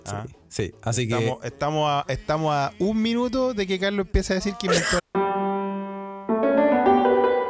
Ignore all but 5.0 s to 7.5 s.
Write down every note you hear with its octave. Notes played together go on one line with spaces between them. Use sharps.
G3
A3
C#4
D4
B3
G4
B4
B4